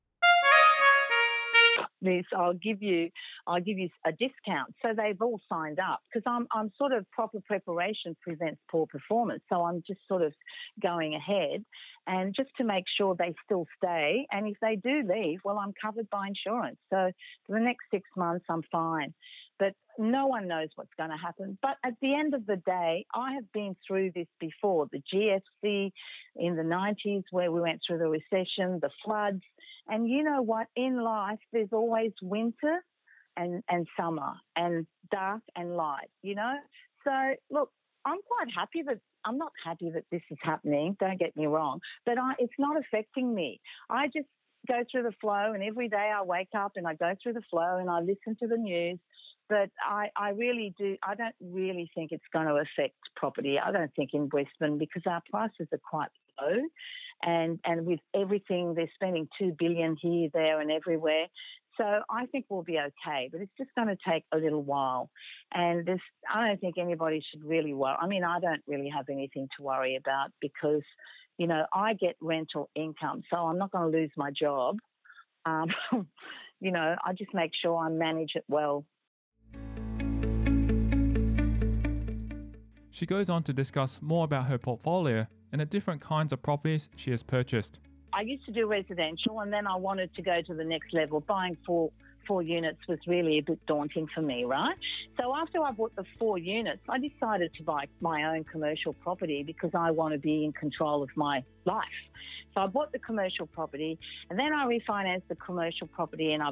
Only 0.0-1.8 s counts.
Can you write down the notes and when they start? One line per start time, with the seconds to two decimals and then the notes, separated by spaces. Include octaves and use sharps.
0.23 F5
0.44 C#5
0.52 D#5
0.80 C#5
1.10 A#4
1.54 A#4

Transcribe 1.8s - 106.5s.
this, I'll give you, I'll give you a discount. So they've all signed up because I'm, I'm sort of proper preparation prevents poor performance. So I'm just sort of going ahead and just to make sure they still stay. And if they do leave, well, I'm covered by insurance. So for the next six months, I'm fine. But no one knows what's going to happen. But at the end of the day, I have been through this before the GFC in the 90s, where we went through the recession, the floods. And you know what? In life, there's always winter and, and summer and dark and light, you know? So, look, I'm quite happy that I'm not happy that this is happening. Don't get me wrong, but I, it's not affecting me. I just go through the flow, and every day I wake up and I go through the flow and I listen to the news. But I, I really do, I don't really think it's going to affect property. I don't think in Brisbane because our prices are quite low. And, and with everything, they're spending two billion here, there, and everywhere. So I think we'll be okay, but it's just going to take a little while. And this, I don't think anybody should really worry. I mean, I don't really have anything to worry about because, you know, I get rental income, so I'm not going to lose my job. Um, you know, I just make sure I manage it well. She goes on to discuss more about her portfolio and the different kinds of properties she has purchased. I used to do residential and then I wanted to go to the next level. Buying four four units was really a bit daunting for me, right? So after I bought the four units, I decided to buy my own commercial property because I want to be in control of my life. So I bought the commercial property and then I refinanced the commercial property and I